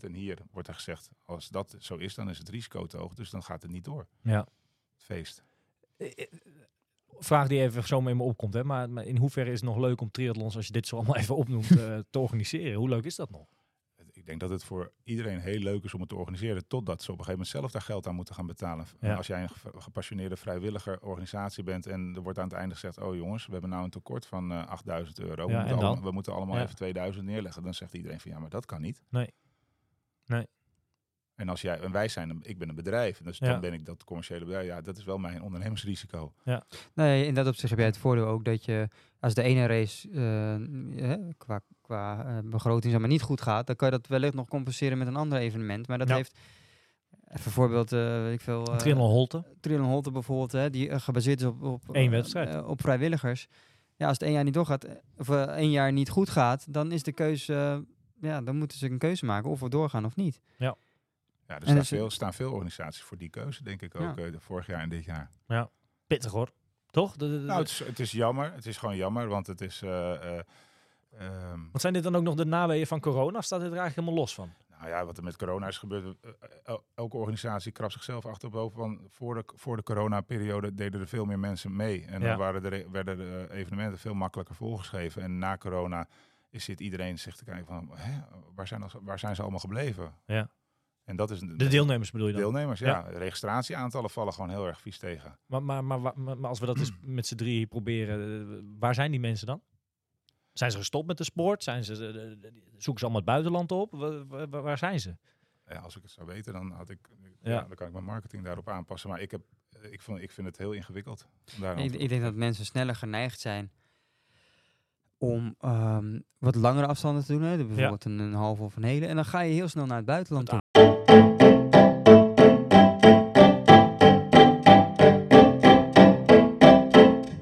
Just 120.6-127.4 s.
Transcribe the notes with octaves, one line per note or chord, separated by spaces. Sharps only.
A2 A3 D4 G4
A2 E3 A3 C4
C2 C3 A3
C3 E3 G3
A2 A3 E4
E2 C3 A3
G2 G3 C4 E4
A2 A3 C4 E4
C3 G3 D4 G4
A2 E3 C4 E4 G4
G2 D3 C4
E2 D3 C4 G4
G2 E3 C4 G4
G2 D3 G3
C2 C3 A3 D4 G4
C2 C3 E3 C4 G4
C2 C3 E3 G3 D4
E2 E3 A3
C2 C3 G3 E4 G4
C2 C3 A3 C4 E4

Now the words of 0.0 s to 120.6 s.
En hier wordt er gezegd, als dat zo is, dan is het risico te hoog. Dus dan gaat het niet door, Ja. het feest. Vraag die even zo mee me opkomt, hè? Maar, maar in hoeverre is het nog leuk om triathlons, als je dit zo allemaal even opnoemt, eh, te organiseren? Hoe leuk is dat nog? Ik denk dat het voor iedereen heel leuk is om het te organiseren, totdat ze op een gegeven moment zelf daar geld aan moeten gaan betalen. Ja. En als jij een ge- gepassioneerde vrijwilliger organisatie bent en er wordt aan het einde gezegd, oh jongens, we hebben nou een tekort van eh 8000 euro, we, Ja, moeten en dan? allemaal, we moeten allemaal Ja. even 2000 neerleggen. Dan zegt iedereen van ja, maar dat kan niet. Nee. Nee. En als jij, en wij zijn, een, ik ben een bedrijf, dus Ja. dan ben ik dat commerciële bedrijf. Ja, dat is wel mijn ondernemingsrisico. Nee, in dat opzicht heb jij het voordeel ook dat je, als de ene race eh, eh, qua, qua eh, begroting zeg maar, niet goed gaat, dan kan je dat wellicht nog compenseren met een ander evenement. Maar dat Ja. heeft, even voorbeeld, eh weet ik veel, eh, Triathlon Holte. Triathlon Holte bijvoorbeeld, hè, die gebaseerd is op, op, Eén eh, wedstrijd. op vrijwilligers. Ja, als het één jaar niet doorgaat, of één jaar niet goed gaat, dan is de keuze, ja, dan moeten ze een keuze maken of we doorgaan of niet. Ja, er En staan, dus- veel, staan veel organisaties voor die keuze, denk ik ook, Ja. eh, de vorig jaar en dit jaar. Pittig hoor. Toch? De- de- de- Nou, het is, het is jammer. Het is gewoon jammer, want het is... eh, eh, ehm, Wat zijn dit dan ook nog de naweeën van corona? Staat dit er eigenlijk helemaal los van? Nou ja, wat er met corona is gebeurd. eh, el- elke organisatie krabt zichzelf achterboven. Want voor de, voor de corona-periode deden er veel meer mensen mee. En dan Ja. waren de, re- werden de eh, evenementen veel makkelijker volgeschreven. En na corona is zit iedereen zich te kijken van... Hè, waar, zijn, waar zijn ze allemaal gebleven? Ja. En dat is De deelnemers bedoel je dan? deelnemers, ja. De registratieaantallen vallen gewoon heel erg vies tegen. Maar, maar, maar, maar, maar als we dat eens met z'n drieën proberen, eh, waar zijn die mensen dan? Zijn ze gestopt met de sport? Zijn ze, eh, eh, zoeken ze allemaal het buitenland op? Wa- wa- wa- waar zijn ze? Ja, als ik het zou weten, dan had ik... Ja. Ja. dan kan ik mijn marketing daarop aanpassen. Maar ik, heb, ik, vond, ik vind het heel ingewikkeld. Ik, denk dat mensen sneller geneigd zijn om ehm, wat langere afstanden te doen. Hè? Bijvoorbeeld een, een halve of een hele. En dan ga je heel snel naar het buitenland Het toe.